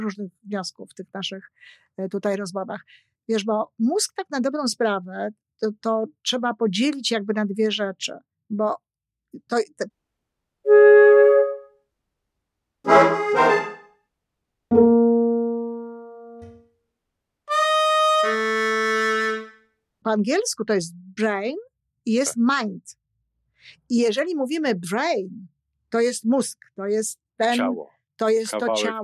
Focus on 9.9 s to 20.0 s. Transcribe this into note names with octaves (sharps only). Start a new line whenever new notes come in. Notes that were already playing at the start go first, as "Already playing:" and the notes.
G#4 C#5
E3 G#3 A3 C#4 E4 G#4
G#4
D#3 E3 B3 A#4 C5
G#4 A5
A#3 A#4
D#5
A3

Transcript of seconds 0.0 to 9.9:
różnych wniosków w tych naszych e, tutaj rozmowach. Wiesz, bo mózg tak na dobrą sprawę, to, to trzeba podzielić jakby na dwie rzeczy, bo to, to,